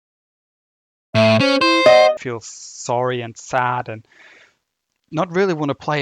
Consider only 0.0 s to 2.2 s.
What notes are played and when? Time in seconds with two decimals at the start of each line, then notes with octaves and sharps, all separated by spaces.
1.15 A2 E5
1.40 C#4 C5
1.61 E4 C5
1.86 D#5 F#5